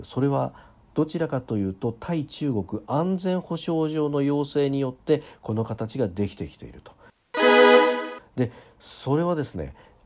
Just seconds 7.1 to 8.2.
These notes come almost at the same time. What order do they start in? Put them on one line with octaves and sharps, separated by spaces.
B4 D#4 G#4 B3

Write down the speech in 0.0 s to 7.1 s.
それはどちらかというと対中国安全保障上の要請によってこの形ができてきていると。